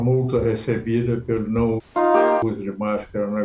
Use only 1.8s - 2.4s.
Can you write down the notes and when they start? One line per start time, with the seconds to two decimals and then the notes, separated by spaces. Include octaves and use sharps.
1.96 D#4 F4
2.14 A#3 G4